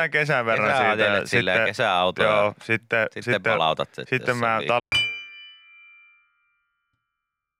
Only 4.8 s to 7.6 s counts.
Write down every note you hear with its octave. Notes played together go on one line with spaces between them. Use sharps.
D7 F#7